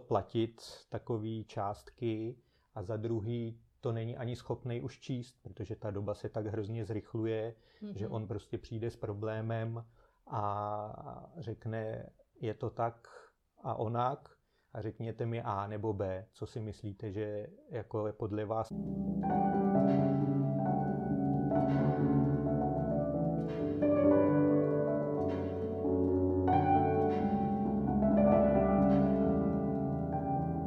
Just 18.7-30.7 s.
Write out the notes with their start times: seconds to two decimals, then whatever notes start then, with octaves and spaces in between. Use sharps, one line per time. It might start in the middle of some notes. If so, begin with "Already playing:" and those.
Already playing: C#2 C#3 E3 G3
18.86 G3
19.08 E3
19.23 G5
19.30 G3 F#5
19.53 G3
19.75 C#3 E5
19.98 C#3
20.21 C#3
20.43 G3
20.59 G5
20.65 D2 F#5
20.88 G3
21.11 C#3
21.34 D2
21.51 E5
21.55 C#3 F#5
21.78 D2
22.01 C#3
22.24 D2
22.46 D2 E5
22.61 F#5
22.69 E3
22.76 E5
22.91 D2 D5
23.14 E3
23.37 A3
23.59 G2
23.82 G2 D5
23.96 C#5
24.04 G2
24.11 B4
24.27 D3 D5
24.50 A3
24.71 D3 D5
24.87 E5
24.94 A3
25.01 E5
25.16 F#2 F#5
25.40 A3
25.62 A3
25.84 F#2
26.07 F#2
26.29 F#2
26.48 F#5
26.52 D3 G5
26.75 A3
26.97 G3
27.20 C#2
27.43 C#2
27.65 C#2
27.87 C#2 F#5
28.02 E5
28.10 C#2
28.17 D5
28.27 F#5
28.32 C#2 E5
28.55 G3
28.78 C#3
29.00 A3
29.23 E2 F#5
29.45 A3
29.68 C#3
29.91 E2
30.12 C#3 G5
30.36 E2